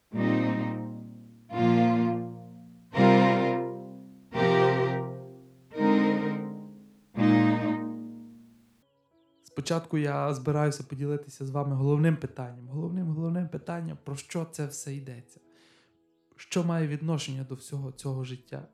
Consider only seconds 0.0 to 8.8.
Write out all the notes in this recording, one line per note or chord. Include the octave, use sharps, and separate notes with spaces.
A#2 G3 C4 D#4
A#2 F3 A#3 F4
C3 G3 C4 F4 A#4
C3 F3 C4 G4 A#4
D3 G#3 C4 D#4 A#4
A#2 G#3 D#4